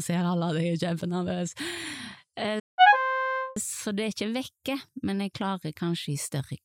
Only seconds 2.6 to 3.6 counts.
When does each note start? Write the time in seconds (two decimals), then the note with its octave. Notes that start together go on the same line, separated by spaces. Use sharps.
2.80 F#5
2.86 G#5
2.93 C5